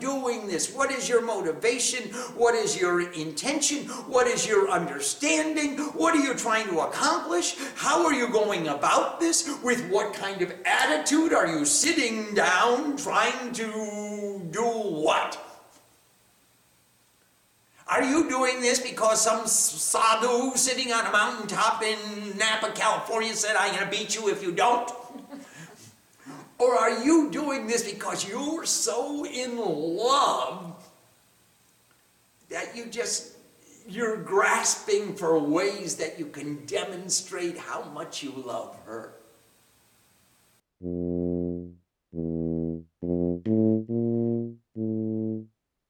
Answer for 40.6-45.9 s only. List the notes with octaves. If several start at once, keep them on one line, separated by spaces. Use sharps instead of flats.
F2
E2
F2
A2
A#2
A2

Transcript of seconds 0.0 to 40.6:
doing this? What is your motivation? What is your intention? What is your understanding? What are you trying to accomplish? How are you going about this? With what kind of attitude are you sitting down trying to do what? Are you doing this because some sadhu sitting on a mountaintop in Napa, California said, I'm going to beat you if you don't? Or are you doing this because you're so in love that you just, you're grasping for ways that you can demonstrate how much you love her?